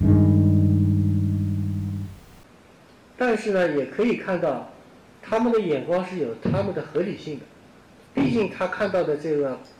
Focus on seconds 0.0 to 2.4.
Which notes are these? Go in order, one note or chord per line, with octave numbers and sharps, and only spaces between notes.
G2 D#3 G#3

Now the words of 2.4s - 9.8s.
但是呢，也可以看到他们的眼光是有他们的合理性的。毕竟他看到的这个